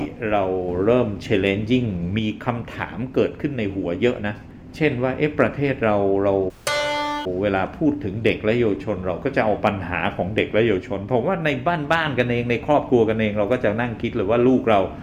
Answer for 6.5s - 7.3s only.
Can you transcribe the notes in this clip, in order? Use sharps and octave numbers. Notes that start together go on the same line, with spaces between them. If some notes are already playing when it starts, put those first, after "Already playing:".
D4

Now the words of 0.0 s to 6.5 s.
เรา เริ่ม challenging มีคำถามเกิดขึ้นในหัวเยอะนะเช่นว่าเอ๊ะประเทศเราเรา